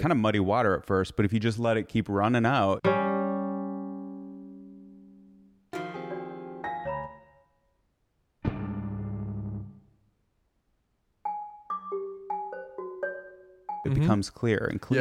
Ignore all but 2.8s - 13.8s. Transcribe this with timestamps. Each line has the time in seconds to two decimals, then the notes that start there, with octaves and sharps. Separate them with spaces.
2.84 G3 C#4
5.73 D#3 F3 F4 F#4
5.94 C4 G4 G#4
6.10 D4 F#4 D5
6.64 A#4 F5 G#5 A#6
6.85 D2 C#5 A#5 B5
8.45 C#2 G#2 G3 D4
11.25 G#5
11.70 D6
11.92 G4
12.30 G#5
12.53 C5
12.78 F#4
13.03 C#5
13.69 G#5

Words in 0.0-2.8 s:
Mm-hmm. kind of muddy water at first, but if you just let it keep running out,